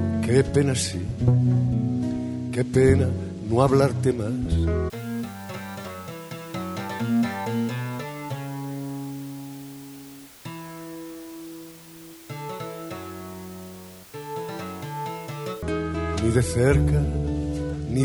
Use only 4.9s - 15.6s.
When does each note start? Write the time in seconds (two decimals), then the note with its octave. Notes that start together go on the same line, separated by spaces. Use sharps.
4.92 A#2 A#3
5.23 G2 G3
5.49 F#3
5.54 G2 G3
5.77 G3
5.84 F#2 F#3
6.08 E3
6.31 E3
6.54 F#2 F#3
6.77 G2 G3
6.89 G3
6.99 A#2 A#3
7.23 G2 G3
7.46 A#2 A#3
7.69 B2 B3
7.99 D3 D4
8.30 C#3 C#4
10.45 E3
12.29 D3
12.49 F#3
12.60 E3
12.91 F#2 F#3
14.14 D3
14.36 E3
14.49 G3
14.59 F#2 F#3
14.82 D3
15.06 E3
15.28 D3
15.46 F#3